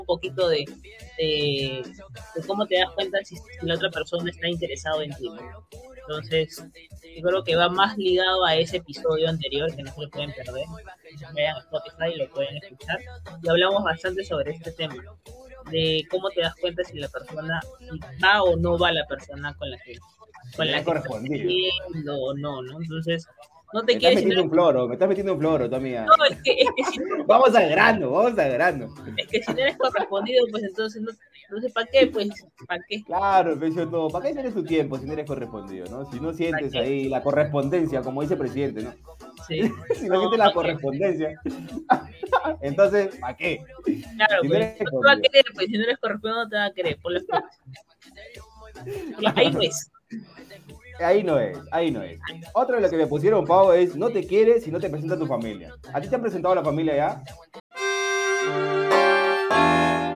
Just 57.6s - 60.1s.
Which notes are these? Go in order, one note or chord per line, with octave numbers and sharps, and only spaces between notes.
G4 C5 F5
D3
G3 C#4 F4 G5 A5
E2 A3 D4 F4 G#5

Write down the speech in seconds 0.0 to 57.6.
un poquito de, de, de cómo te das cuenta si, si la otra persona está interesado en ti. ¿no? Entonces, yo creo que va más ligado a ese episodio anterior que no se lo pueden perder. Vayan a Spotify y lo pueden escuchar. Y hablamos bastante sobre este tema, de cómo te das cuenta si la persona va o no va la persona con la que con la que estás o no, ¿no? Entonces, No Me te estás quieres si no metiendo un floro, me estás metiendo un floro, tu amiga. No, es que, es, que si, Vamos al grano, vamos al grano. es que si no eres correspondido, pues entonces no, no sé para qué, pues, ¿para qué? Claro, pero no, ¿para qué tienes tu tiempo si no eres correspondido, no? Si no sientes ahí la correspondencia, como dice el presidente, ¿no? Sí. Si no, No, sientes la correspondencia, entonces, ¿para qué? Claro, Si pues, no te va a querer, pues, si no eres correspondido, no te va a querer, por. Ya, Ahí pues, Ahí no es, ahí no es. Otro de lo que me pusieron, Pau, es no te quiere si no te presenta tu familia. ¿A ti te han presentado la familia ya?